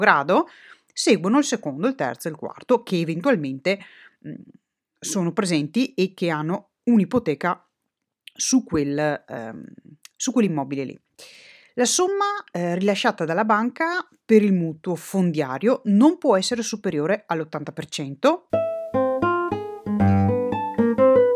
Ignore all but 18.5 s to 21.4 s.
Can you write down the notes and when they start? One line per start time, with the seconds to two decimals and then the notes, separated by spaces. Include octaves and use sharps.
18.53 E5
18.94 C4
19.22 F4
19.52 G#4
19.86 G#3
20.00 G2
20.28 B3
20.52 A5
20.78 A#3
20.98 C4
21.15 B4